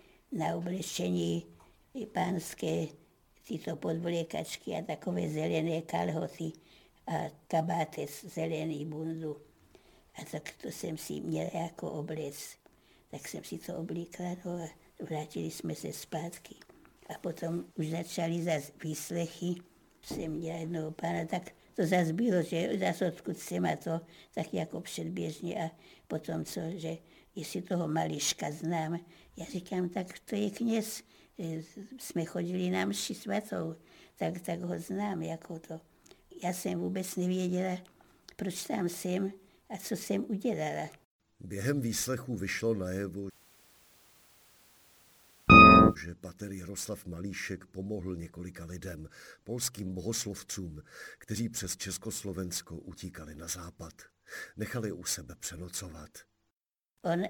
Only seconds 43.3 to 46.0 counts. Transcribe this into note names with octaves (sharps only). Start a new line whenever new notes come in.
F1 C2 A2 D#6